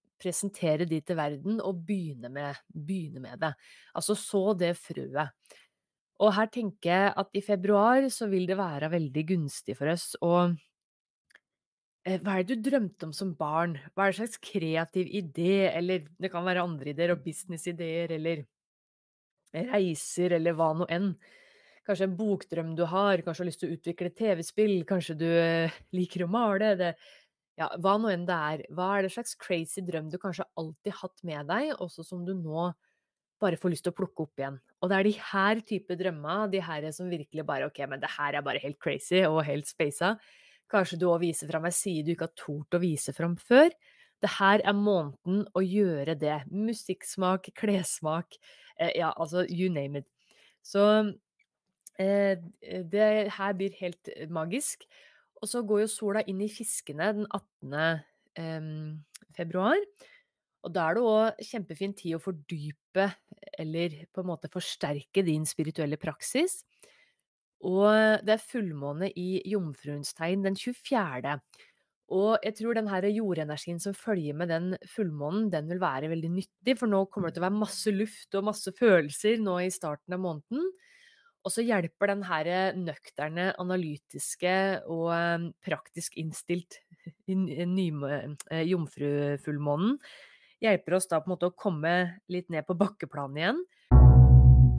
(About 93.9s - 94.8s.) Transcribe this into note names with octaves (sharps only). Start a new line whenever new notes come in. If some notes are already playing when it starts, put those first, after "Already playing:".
C2 B2